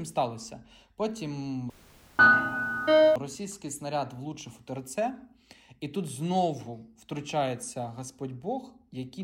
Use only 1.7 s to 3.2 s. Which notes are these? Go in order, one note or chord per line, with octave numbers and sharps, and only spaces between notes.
D#6 F#6
D#4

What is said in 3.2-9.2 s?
російський снаряд влучив у ТРЦ, і тут знову втручається Господь Бог, який